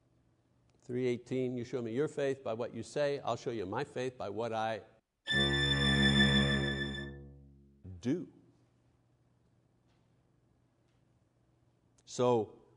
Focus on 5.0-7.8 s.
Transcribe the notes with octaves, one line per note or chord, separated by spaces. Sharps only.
C#2 A6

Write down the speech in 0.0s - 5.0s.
3:18, you show me your faith by what you say, I'll show you my faith by what I